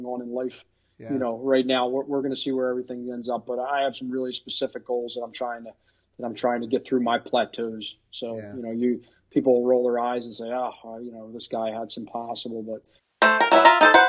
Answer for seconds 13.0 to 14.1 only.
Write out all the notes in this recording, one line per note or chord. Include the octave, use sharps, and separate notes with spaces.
A3 C5
A#4
F#3 E4 B4 E5
F4 E5 A#5
D#4 A4 C5
B4 C5 F#5